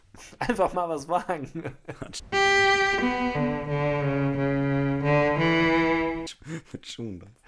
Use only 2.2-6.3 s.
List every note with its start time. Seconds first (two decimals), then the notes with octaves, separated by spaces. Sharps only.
2.33 G4
3.01 B3
3.34 D3
3.68 D3
4.02 C#3
4.37 C#3
5.03 D3
5.38 E3